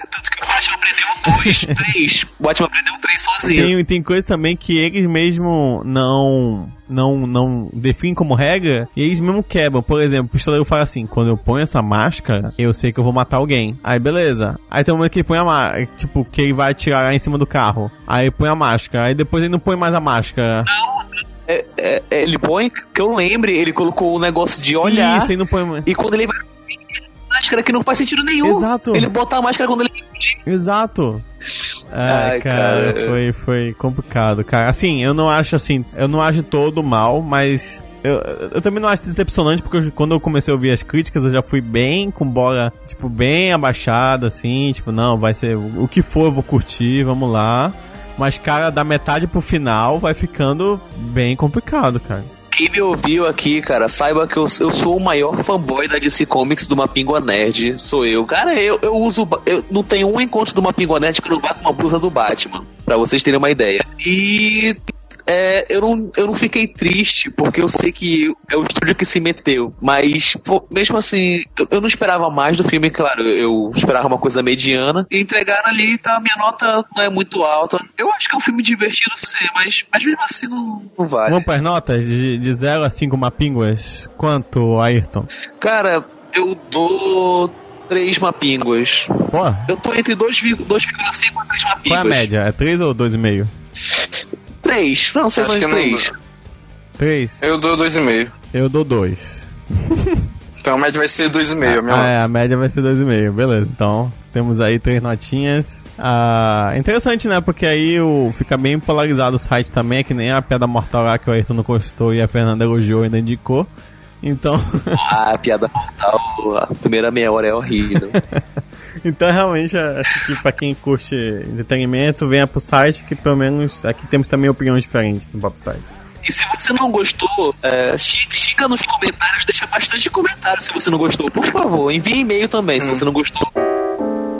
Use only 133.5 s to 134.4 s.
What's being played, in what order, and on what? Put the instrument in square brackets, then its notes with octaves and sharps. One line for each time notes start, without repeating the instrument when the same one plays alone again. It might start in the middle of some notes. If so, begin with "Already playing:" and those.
[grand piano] E4 F#4 G4 C#5 D#5 F#5
A3 C4 D4 G#4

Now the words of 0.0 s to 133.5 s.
Tanto que aprendeu dois, três. O Batman três sozinho. Tem, tem coisa também que eles mesmo não não não definem como regra e eles mesmo quebram. Por exemplo, o pistoleiro fala assim: quando eu ponho essa máscara, eu sei que eu vou matar alguém. Aí beleza. Aí tem um momento que ele põe a máscara, tipo, que ele vai atirar em cima do carro. Aí ele põe a máscara. Aí depois ele não põe mais a máscara. É, é, é, ele põe, que eu lembre, ele colocou o negócio de olhar. Isso, ele não põe mais. E quando ele vai. Máscara que não faz sentido nenhum. Exato. Ele bota a máscara quando ele. Exato. Ai, Ai, cara, cara. foi, foi complicado, cara. Assim, eu não acho assim, eu não acho todo mal, mas eu, eu também não acho decepcionante, porque eu- quando eu comecei a ouvir as críticas, eu já fui bem com bola, tipo, bem abaixada, assim, tipo, não, vai ser o que for, eu vou curtir, vamos lá. Mas, cara, da metade pro final vai ficando bem complicado, cara. Quem me ouviu aqui, cara, saiba que eu, eu sou o maior fanboy da DC Comics do Mapingua Nerd. Sou eu. Cara, eu, eu uso. Eu não tenho um encontro do Mapingua Nerd que eu não vá com uma blusa do Batman. Pra vocês terem uma ideia. E. é, eu, não, eu não fiquei triste, porque eu sei que é o estúdio que se meteu. Mas, mesmo assim, eu, não esperava mais do filme, claro. Eu esperava uma coisa mediana. E entregaram ali, tá? A minha nota não é muito alta. Eu acho que é um filme divertido, sim, mas, mas mesmo assim não, não vale. Vamos pras notas de, de 0 a 5 mapinguas. Quanto, Ayrton? Cara, eu dou três mapinguas. Pô, Eu tô entre 2,5 a 3 mapinguas. qual é a média? É 3 ou 2,5? 3. Não, sei Acho mais 3. 3? Eu dou 2,5. Eu dou 2. Então a média vai ser 2,5, a minha Ah, é, nota. a média vai ser 2,5, beleza. Então, temos aí três notinhas. Ah, interessante, né? Porque aí o, fica bem polarizado o site também, é que nem a piada mortal lá que o Ayrton não gostou e a Fernanda elogiou e ainda indicou. Então, Ah, piada mortal. A primeira meia hora é horrível. então realmente acho que pra quem curte entretenimento, venha pro site que pelo menos aqui temos também opiniões diferentes no próprio site. e se você não gostou, é, xinga nos comentários, deixa bastante comentário se você não gostou. Por favor, envie e-mail também se você não gostou.